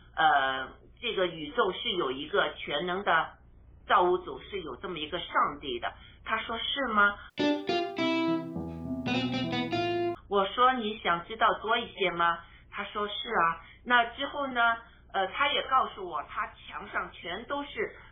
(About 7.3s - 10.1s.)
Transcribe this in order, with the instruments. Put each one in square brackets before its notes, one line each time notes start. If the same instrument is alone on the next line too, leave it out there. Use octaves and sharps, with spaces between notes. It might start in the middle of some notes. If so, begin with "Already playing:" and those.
[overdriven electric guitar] D4 [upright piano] G4
[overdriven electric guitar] F4 [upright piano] G4
[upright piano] C3 [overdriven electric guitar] E4
[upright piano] E3
E2
C3
[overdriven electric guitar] B3
[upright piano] B1 [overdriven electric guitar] C4
[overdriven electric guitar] C4
[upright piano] E3
[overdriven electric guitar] B3
[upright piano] A2 [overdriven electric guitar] F4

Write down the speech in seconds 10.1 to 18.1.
我说你想知道多一些吗？他说是啊。那之后呢？呃，他也告诉我，他墙上全都是